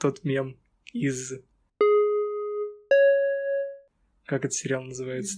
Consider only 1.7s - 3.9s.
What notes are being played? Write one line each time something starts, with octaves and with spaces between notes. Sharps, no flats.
G#4
C#5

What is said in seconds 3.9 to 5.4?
Как этот сериал называется?